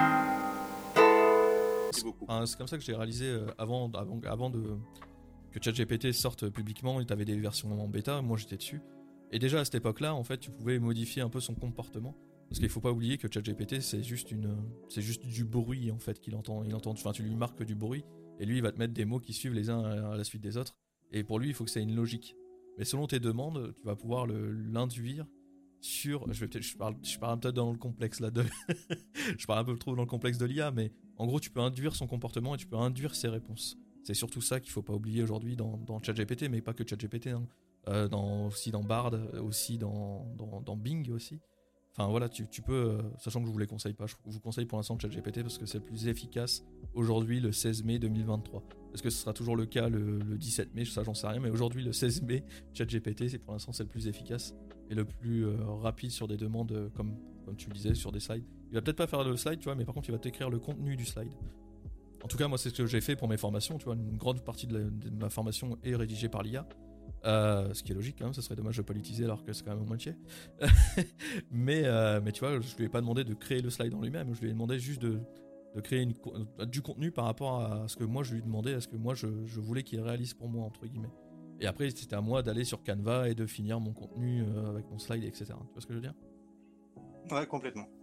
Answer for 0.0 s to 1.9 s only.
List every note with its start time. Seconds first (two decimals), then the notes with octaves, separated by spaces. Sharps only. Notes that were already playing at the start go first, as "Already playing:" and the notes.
Already playing: G2 D#3 G#3 C4
0.96 G#3 B3 E4 A4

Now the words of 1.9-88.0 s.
c'est comme ça que j'ai réalisé avant, avant, avant de que ChatGPT sorte publiquement. Tu avais des versions en bêta, moi j'étais dessus. Et déjà à cette époque-là, en fait, tu pouvais modifier un peu son comportement. Parce qu'il faut pas oublier que ChatGPT, c'est juste une, c'est juste du bruit en fait qu'il entend. Il entend, enfin, tu lui marques du bruit, et lui, il va te mettre des mots qui suivent les uns à la suite des autres. Et pour lui, il faut que ça ait une logique. Mais selon tes demandes, tu vas pouvoir l'induire sur. Je vais parle, peut-être dans le complexe là de. je parle un peu trop dans le complexe de l'IA, mais en gros, tu peux induire son comportement et tu peux induire ses réponses. C'est surtout ça qu'il faut pas oublier aujourd'hui dans, dans ChatGPT, mais pas que ChatGPT. Hein. Euh, aussi dans Bard, aussi dans, dans, Bing aussi. Enfin voilà, tu, peux, euh, sachant que je vous les conseille pas, je vous conseille pour l'instant ChatGPT parce que c'est le plus efficace aujourd'hui le 16 mai 2023. Est-ce que ce sera toujours le cas le, 17 mai Ça j'en sais rien, mais aujourd'hui le 16 mai, ChatGPT c'est pour l'instant c'est le plus efficace et le plus euh, rapide sur des demandes comme, comme tu le disais sur des slides. Il va peut-être pas faire le slide, tu vois, mais par contre il va t'écrire le contenu du slide. En tout cas, moi c'est ce que j'ai fait pour mes formations, tu vois, une grande partie de ma formation est rédigée par l'IA. Euh, ce qui est logique quand même, ce serait dommage de pas l'utiliser alors que c'est quand même moitié. mais, euh, mais tu vois, je lui ai pas demandé de créer le slide en lui-même, je lui ai demandé juste de, de créer une, du contenu par rapport à ce que moi je lui demandais, à ce que moi je, je voulais qu'il réalise pour moi, entre guillemets. Et après, c'était à moi d'aller sur Canva et de finir mon contenu euh, avec mon slide, etc. Tu vois ce que je veux dire? Ouais, complètement.